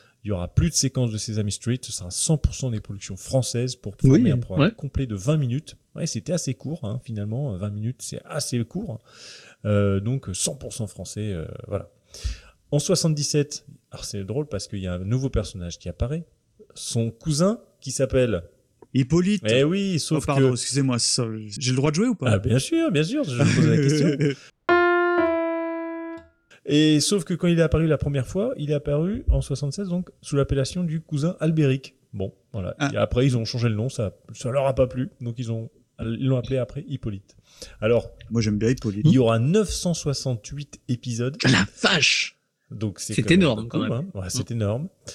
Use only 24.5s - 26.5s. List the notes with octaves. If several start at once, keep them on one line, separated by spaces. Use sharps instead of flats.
F4
E4